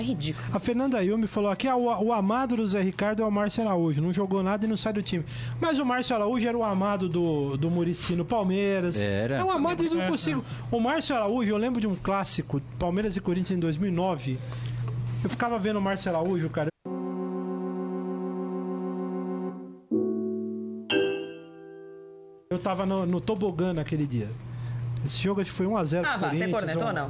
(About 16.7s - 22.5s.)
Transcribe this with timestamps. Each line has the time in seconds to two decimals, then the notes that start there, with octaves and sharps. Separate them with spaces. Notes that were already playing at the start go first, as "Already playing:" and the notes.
16.85 F#3 C4
19.91 A2 F#4
20.90 E3 G4 G6 E7 F7 G7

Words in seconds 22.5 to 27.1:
Eu tava no, no tobogã naquele dia. Esse jogo acho que foi 1x0 Ah, vá, você cornetou ou não?